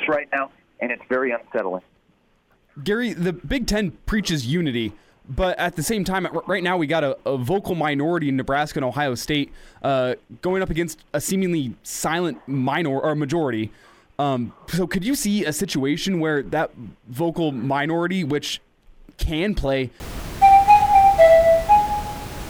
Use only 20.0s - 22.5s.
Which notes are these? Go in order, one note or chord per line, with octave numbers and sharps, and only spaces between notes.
G5
G#5
G5
E5
G#5